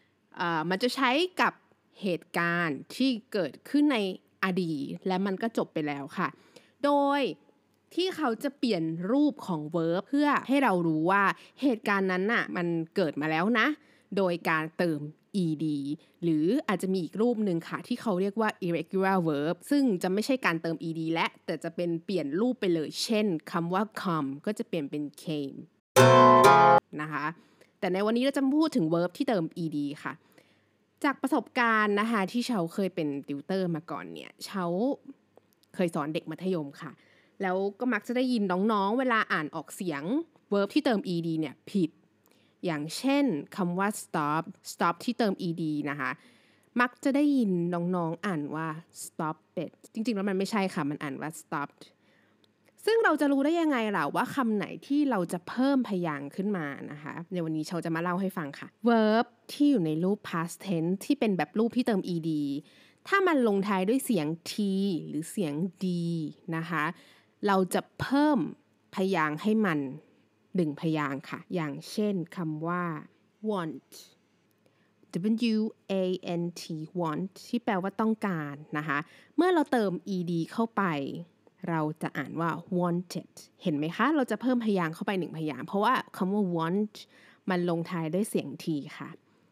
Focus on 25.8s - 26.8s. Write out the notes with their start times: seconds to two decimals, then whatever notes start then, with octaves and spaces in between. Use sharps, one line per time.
25.96 B2 F#3 A3 C5
26.44 C#3 F3 A3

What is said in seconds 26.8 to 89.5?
นะคะ แต่ในวันนี้เราจะพูดถึง verb ที่เติม ed ค่ะ จากประสบการณ์นะคะที่เชาเคยเป็นติวเตอร์มาก่อนเนี่ยเชาเคยสอนเด็กมัธยมค่ะแล้วก็มักจะได้ยินน้องๆ เวลาอ่านออกเสียง verb ที่เติม ed เนี่ยผิด อย่างเช่น คำว่า stop stop ที่เติม ed นะคะ มักจะได้ยินน้องๆอ่านว่า stop it จริงๆ แล้วมันไม่ใช่ค่ะ มันอ่านว่า stopped ซึ่งเราจะรู้ได้ยังไงล่ะว่าคำไหนที่เราจะเพิ่มพยางค์ขึ้นมานะคะ ในวันนี้เชาจะมาเล่าให้ฟังค่ะ verb ที่อยู่ในรูป past tense ที่เป็นแบบรูปที่เติม ed ถ้ามันลงท้ายด้วยเสียง t หรือเสียง d นะคะเราจะเพิ่มพยางค์ให้มันหนึ่งพยางค่ะ อย่างเช่นคำว่า want W A N T want ที่แปลว่าต้องการนะคะ เมื่อเราเติม ed เข้าไป เราจะอ่านว่า wanted เห็นไหมคะ เราจะเพิ่มพยางเข้าไปหนึ่งพยาง เพราะว่าคำว่า want มันลงท้ายด้วยเสียง t ค่ะ